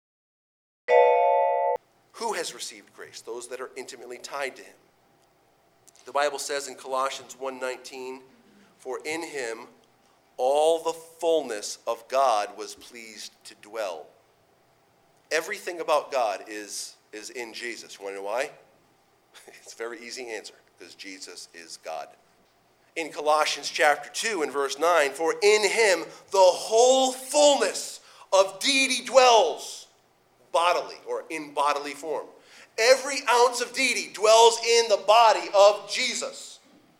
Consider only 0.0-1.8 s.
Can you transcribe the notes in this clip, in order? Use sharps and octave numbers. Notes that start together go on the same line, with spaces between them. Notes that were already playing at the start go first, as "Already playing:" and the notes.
B4 C#5 D#5 F5 A5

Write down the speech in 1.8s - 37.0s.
who has received grace? Those that are intimately tied to him. The Bible says in Colossians 1:19, "For in him all the fullness of God was pleased to dwell." Everything about God is, is in Jesus. You want to know why? It's a very easy answer because Jesus is God. In Colossians chapter 2 and verse 9, for in him the whole fullness of deity dwells bodily or in bodily form. Every ounce of deity dwells in the body of Jesus.